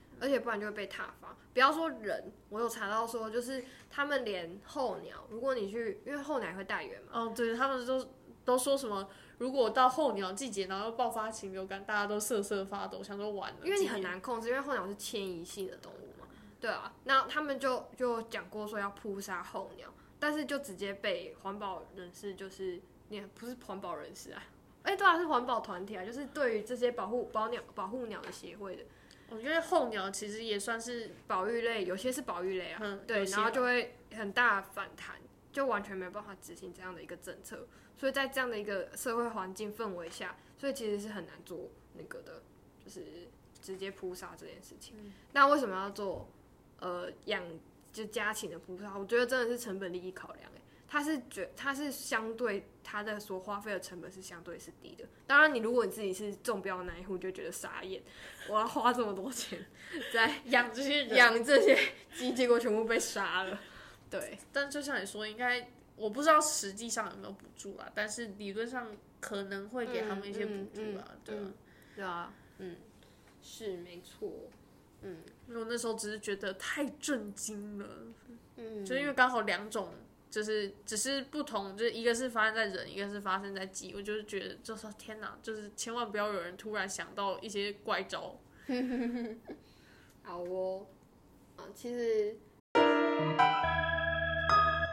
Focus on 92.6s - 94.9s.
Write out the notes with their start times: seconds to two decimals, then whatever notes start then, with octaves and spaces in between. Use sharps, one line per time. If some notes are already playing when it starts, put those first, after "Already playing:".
92.75 D4 E4 A#4 E5
93.19 D#3 D#5 B5
93.39 F#5 G5 B5 E6
93.63 D#2 E5 G#6
94.49 D#6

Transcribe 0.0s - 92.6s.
而且不然就会被踏伐。不要说人，我有查到说，就是他们连候鸟，如果你去，因为候鸟会带源嘛，哦，对他们都都说什么，如果到候鸟季节，然后爆发禽流感，大家都瑟瑟发抖，想说完了，因为你很难控制，因为候鸟是迁移性的动物。嘛，对啊，那他们就就讲过说要扑杀候鸟，但是就直接被环保人士就是你不是环保人士啊，哎、对啊，是环保团体啊，就是对于这些保护保鸟保护鸟的协会的我觉得候鸟其实也算是保育类，有些是保育类啊，嗯对，然后就会很大反弹，就完全没办法执行这样的一个政策，所以在这样的一个社会环境氛围下，所以其实是很难做那个的，就是直接扑杀这件事情。那为什么要做呃养就家禽的葡萄？我觉得真的是成本利益考量、哎，它是觉它是相对它的所花费的成本是相对是低的。当然，你如果你自己是中标的那一户，你就觉得傻眼，我要花这么多钱在 养这些，养这些鸡，结果全部被杀了。对，但就像你说，应该我不知道实际上有没有补助啊，但是理论上可能会给他们一些补助啊，嗯嗯对啊。对啊，嗯，是没错，因为我那时候只是觉得太震惊了，嗯，就因为刚好两种，就是只是不同，就是一个是发生在人，一个是发生在鸡，我就是觉得就是天哪，就是千万不要有人突然想到一些怪招。好哦，啊，其实